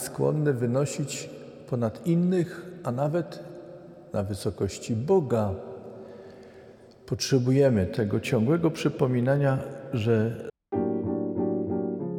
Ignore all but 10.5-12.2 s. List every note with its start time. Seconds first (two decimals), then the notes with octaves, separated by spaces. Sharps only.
10.72 A2 F#3 A#3 D4 G4
11.03 A2 F#3 A#3 D4 G4
11.35 A2 F#3 A#3 D4 G4
11.67 A2 F#3 A#3 D4 G4
11.99 C#3 F3 G#3